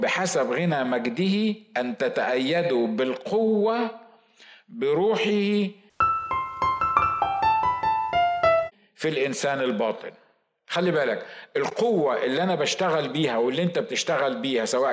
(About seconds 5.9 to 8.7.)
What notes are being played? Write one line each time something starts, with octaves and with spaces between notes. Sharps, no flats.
E6
C6
C6
E6
D6
E6
G5
A5
B5
A5
F5
E5